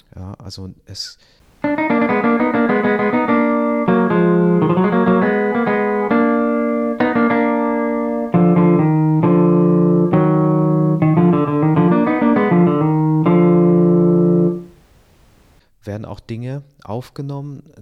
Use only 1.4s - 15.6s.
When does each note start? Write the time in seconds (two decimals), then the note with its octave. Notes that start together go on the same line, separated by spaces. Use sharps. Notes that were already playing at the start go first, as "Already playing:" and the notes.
1.64 D4
1.78 D#4
1.90 A#3 D4
2.02 D4
2.09 G#3 B3
2.24 A#3 D4
2.40 B3 D#4
2.54 A#3 D4
2.69 G#3 B3
2.83 G#3 B3
2.99 G#3 B3
3.13 B3 D#4
3.28 A#3 D4
3.88 F#3 A#3
4.10 F3 G#3
4.62 D#3
4.69 F3
4.77 F#3
4.84 G#3
4.92 F#3 A#3
5.06 F#3 A#3
5.22 G#3 B3
5.55 A#3
5.67 G#3 B3
6.11 A#3 D4
7.00 B3 D#4
7.15 A#3 D4
7.30 A#3 D4
8.34 D3 F3
8.56 D3 F3
8.79 D#3
9.23 D3 F3
10.13 D#3 F#3
11.02 D#3
11.17 D3 F3
11.33 D3
11.48 D3
11.63 D#3
11.76 D3 F3
11.91 A#3 D4
12.06 B3 D#4
12.21 A#3 D4
12.36 G#3 B3
12.51 D3 F3
12.67 D3
12.81 D#3
13.26 D3 F3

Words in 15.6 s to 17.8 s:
werden auch Dinge aufgenommen,